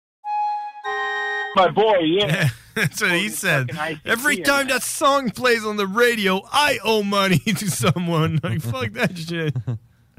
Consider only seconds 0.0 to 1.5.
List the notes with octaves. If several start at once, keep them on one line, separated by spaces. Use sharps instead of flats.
G#5
G#4 G5 C6 A#6